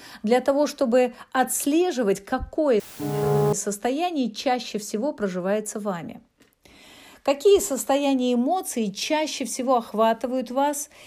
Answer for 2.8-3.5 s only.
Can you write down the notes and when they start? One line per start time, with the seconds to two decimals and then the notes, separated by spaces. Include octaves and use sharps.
2.99 D3 G#3
3.22 D2